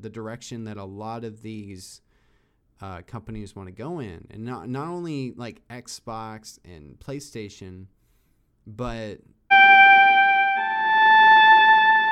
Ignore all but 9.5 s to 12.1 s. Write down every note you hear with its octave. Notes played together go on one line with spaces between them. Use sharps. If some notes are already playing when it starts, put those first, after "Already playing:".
Already playing: G5
A5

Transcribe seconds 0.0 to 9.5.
the direction that a lot of these uh, companies want to go in, and not not only like Xbox and PlayStation, but